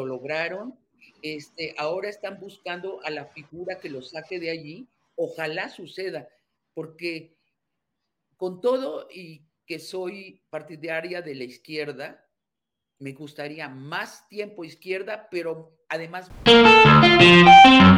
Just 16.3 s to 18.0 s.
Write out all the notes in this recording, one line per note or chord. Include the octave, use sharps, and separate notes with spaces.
A#3
A4
D2
F4
F3
G5
C4
F#2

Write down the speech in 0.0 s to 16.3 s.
lograron, este, ahora están buscando a la figura que lo saque de allí, ojalá suceda, porque con todo y que soy partidaria de la izquierda, me gustaría más tiempo izquierda, pero además